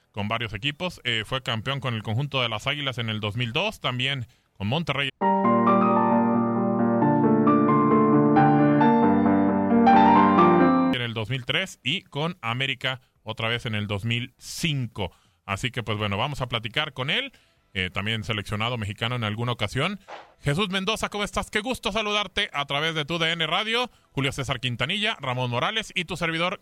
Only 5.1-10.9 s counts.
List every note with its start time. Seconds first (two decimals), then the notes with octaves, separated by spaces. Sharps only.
5.21 G3 A#5
5.44 A#2 C6
5.67 G3 D6
5.81 D#6
5.88 G3
5.96 A5
6.11 A#2 A5
6.34 A#2
6.56 G3
6.79 A#2
7.01 D3 A5
7.23 A3
7.47 D4 D6
7.68 D3 C6
7.91 A3 C6
8.13 D3
8.36 D3 G5
8.58 D4
8.81 A#3 A5
9.03 G2
9.25 G2
9.48 G2
9.70 A#3
9.87 G5
9.93 G2 A5
10.05 A#5
10.15 G2 C6
10.38 F3 D6
10.60 C4